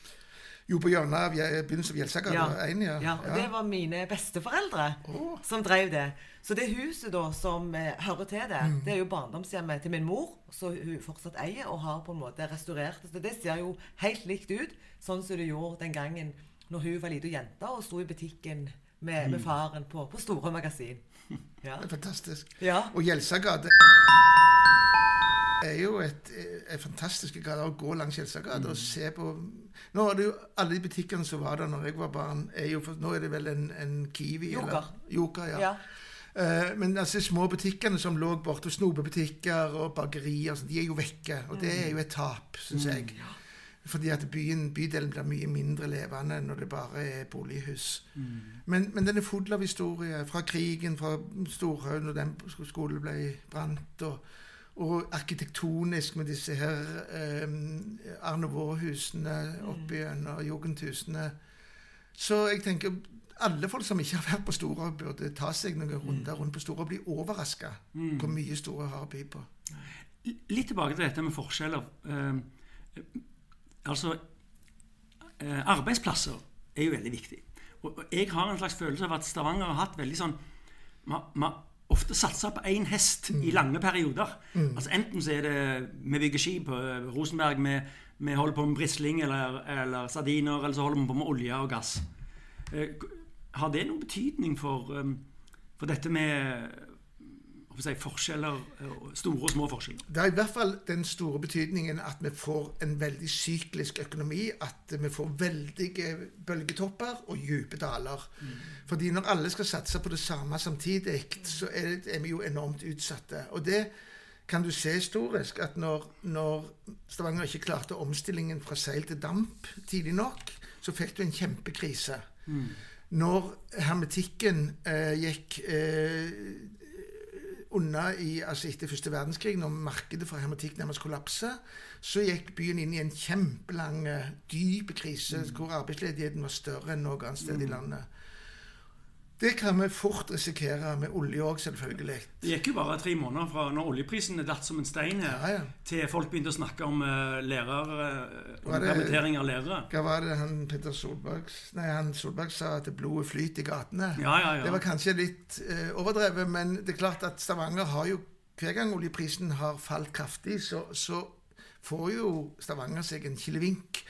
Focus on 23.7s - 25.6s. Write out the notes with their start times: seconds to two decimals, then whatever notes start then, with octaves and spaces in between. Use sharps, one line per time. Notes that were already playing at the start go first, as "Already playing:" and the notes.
Already playing: G6 A6
23.81 E6
24.08 B5
24.37 B5
24.65 G6
24.94 A5
25.22 E6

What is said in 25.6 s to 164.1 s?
er jo et, et fantastisk gate å gå langs Gjelsagata og se på Nå er det jo Alle de butikkene som var der når jeg var barn, er jo Nå er det vel en, en Kiwi Joker. Eller, Joker, ja. Ja. Uh, men altså små butikkene som lå borte, snopebutikker og bakerier, så de er jo vekke. Og det er jo et tap, syns jeg. Fordi at byen, bydelen blir mye mindre levende når det bare er bolighus. Men, men den er full av historie fra krigen, fra Storhaug, når den skolen ble brant, og, og arkitektonisk med disse her eh, Arne Vaa-husene oppe mm. jugendhusene. Så jeg tenker alle folk som ikke har vært på Storhaug, burde ta seg noen runder rundt på Storhaug og bli overraska hvor mye Storhaug har å by på. Litt tilbake til dette med forskjeller. Eh, altså eh, Arbeidsplasser er jo veldig viktig. Og, jeg har en slags følelse av at Stavanger har hatt veldig sånn Vi har ofte satsa på én hest i lange perioder. Altså Enten så er det vi bygger skip på eh, Rosenberg, vi, vi holder på med brisling eller, eller sardiner, eller så holder vi på med olje og gass. Eh, har det noen betydning for, for dette med si, forskjeller, uh, store og små forskjeller? Det er i hvert fall den store betydningen at vi får en veldig syklisk økonomi. At vi får veldige bølgetopper og dype daler. Mm. Fordi når alle skal satse på det samme samtidig, så er, er vi jo enormt utsatte. Og det kan du se historisk at når, når, Stavanger ikke klarte omstillingen fra seil til damp tidlig nok, så fikk du en kjempekrise. Mm. Når hermetikken eh, gikk eh, unna i, altså etter første verdenskrig, når markedet for hermetikk nærmest kollapsa, så gikk byen inn i en kjempelang, dyp krise mm. hvor arbeidsledigheten var større enn noe annet sted mm. i landet. Det kan vi fort risikere med olje òg, selvfølgelig. Det gikk jo bare tre måneder fra når oljeprisen datt som en stein her, ja, ja. til folk begynte å snakke om uh, lærere, uh, permittering av lærere. Hva var det han Peter Solberg Nei, han Solberg sa at blodet flyter i gatene? Ja, ja, ja. Det var kanskje litt eh, overdrevet, men det er klart at Stavanger har jo Hver gang oljeprisen har falt kraftig, så, så får jo Stavanger seg en kilevink